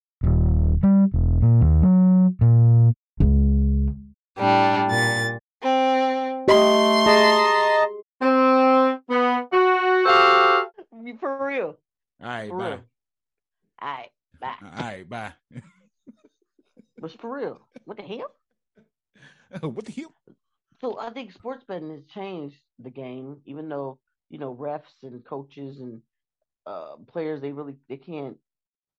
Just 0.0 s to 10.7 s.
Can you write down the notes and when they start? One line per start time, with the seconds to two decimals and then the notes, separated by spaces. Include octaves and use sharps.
0.23 D#1
0.83 G3
1.14 E1
1.42 A#2
1.61 D#2
1.83 F#3
2.41 A#2
3.20 C#2
4.39 A2 G3 D4
4.89 A#2 A6
5.62 C4
6.48 A3 G4 D#5 C6
7.06 G#4 D#5 A5 A#5
8.22 C4
9.10 B3
9.53 F#4
10.06 F#4 G4 A4 C5 F5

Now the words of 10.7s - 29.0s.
For real. All right, For bye. real. All right, bye. All right, bye. But for real, what the hell? what the hell? So I think sports betting has changed the game, even though you know refs and coaches and uh, players they really they can't